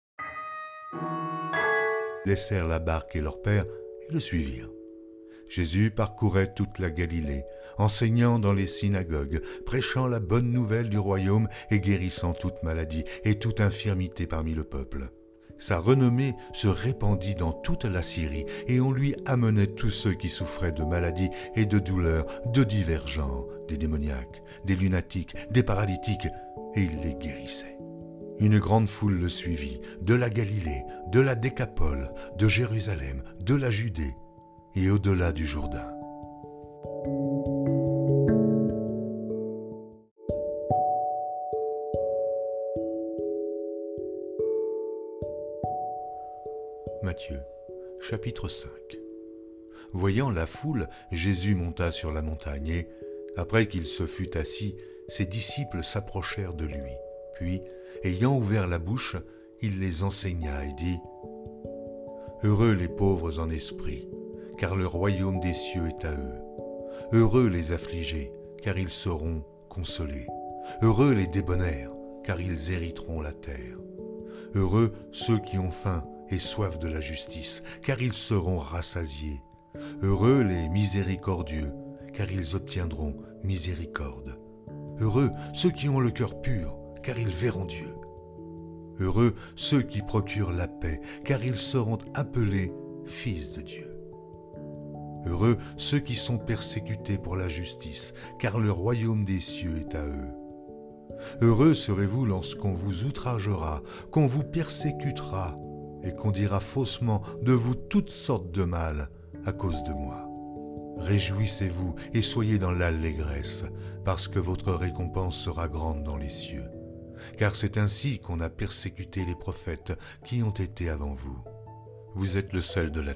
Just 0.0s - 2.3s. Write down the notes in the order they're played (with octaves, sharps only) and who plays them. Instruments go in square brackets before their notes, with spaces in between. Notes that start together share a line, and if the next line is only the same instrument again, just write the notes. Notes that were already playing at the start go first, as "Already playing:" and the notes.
[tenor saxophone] D#5 [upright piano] D#6 B6
[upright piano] D#3 E3 [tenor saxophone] F#4
[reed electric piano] A4 E5 [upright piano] G#5 D6 [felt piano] G#6 B6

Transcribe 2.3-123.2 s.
laissèrent la barque et leur père, et le suivirent. Jésus parcourait toute la Galilée, enseignant dans les synagogues, prêchant la bonne nouvelle du royaume et guérissant toute maladie et toute infirmité parmi le peuple. Sa renommée se répandit dans toute la Syrie, et on lui amenait tous ceux qui souffraient de maladies et de douleurs de divers genres, des démoniaques, des lunatiques, des paralytiques, et il les guérissait. Une grande foule le suivit, de la Galilée, de la Décapole, de Jérusalem, de la Judée, et au-delà du Jourdain. Matthieu, chapitre 5 Voyant la foule, Jésus monta sur la montagne et, après qu'il se fut assis, ses disciples s'approchèrent de lui. Puis, ayant ouvert la bouche, il les enseigna et dit, Heureux les pauvres en esprit, car le royaume des cieux est à eux. Heureux les affligés, car ils seront consolés. Heureux les débonnaires, car ils hériteront la terre. Heureux ceux qui ont faim et soif de la justice, car ils seront rassasiés. Heureux les miséricordieux, car ils obtiendront miséricorde. Heureux ceux qui ont le cœur pur, car ils verront Dieu. Heureux ceux qui procurent la paix, car ils seront appelés fils de Dieu. Heureux ceux qui sont persécutés pour la justice, car le royaume des cieux est à eux. Heureux serez-vous lorsqu'on vous outragera, qu'on vous persécutera, et qu'on dira faussement de vous toutes sortes de mal à cause de moi. Réjouissez-vous et soyez dans l'allégresse, parce que votre récompense sera grande dans les cieux. Car c'est ainsi qu'on a persécuté les prophètes qui ont été avant vous. Vous êtes le sel de la